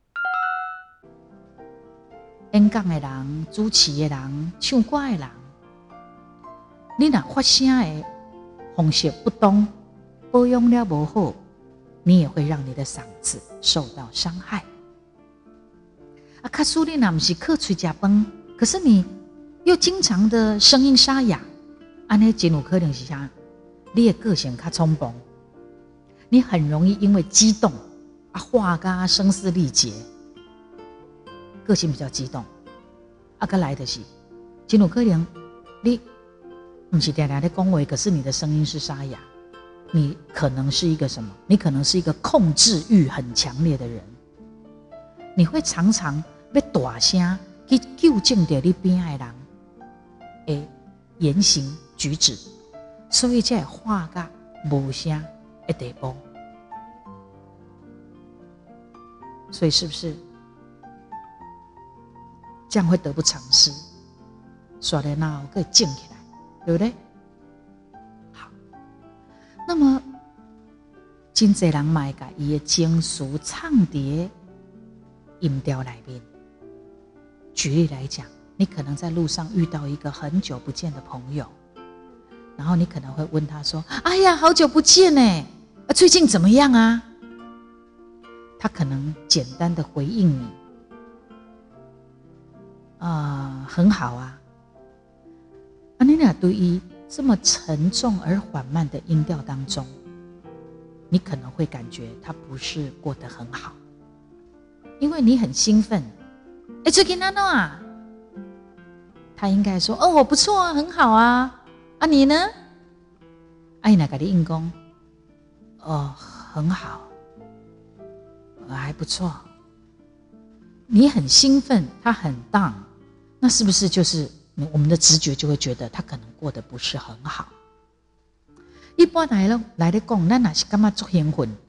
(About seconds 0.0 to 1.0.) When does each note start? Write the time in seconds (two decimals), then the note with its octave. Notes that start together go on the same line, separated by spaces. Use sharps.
0.16 F6
0.25 F#5
0.34 E6
0.43 F#6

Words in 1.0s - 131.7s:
演讲的人、主持的人、唱歌的人，你若发声的方式不当，保养了不好，你也会让你的嗓子受到伤害。啊，卡苏你若不是靠嘴食饭，可是你又经常的声音沙哑，安尼真有可能是啥？你的个性较冲动，你很容易因为激动啊，话噶声嘶力竭，个性比较激动。啊，个来的是真有可能你不是嗲嗲的恭维，可是。你的声音是沙哑。你可能是。一个什么？你可能是。一个控制欲很强烈的人，你会常常要大声去纠正掉你边爱人诶言行举止。所以才话个无声的地步，所以是。不是这样会得不偿失？说的那可以静起来，对不对？好，那么真济人买个伊的经俗唱碟音调来面。举例来讲，你可能在路上遇到一个很久不见的朋友。然后你可能会问他说：“哎呀，好久不见呢，最近怎么样啊？”他可能简单的回应你：“啊，很好啊。”对于这么沉重而缓慢的音调当中，你可能会感觉他不是过得很好，因为你很兴奋。哎，最近哪弄啊？他应该说：“哦，我不错啊，很好啊。”啊，你呢？哎，那个的硬功，哦，很好，还不错。你很兴奋，他很荡那是不是就是我们的直觉就会觉得他可能过得不是很好？一般来了来的讲，那哪是干嘛做兴奋，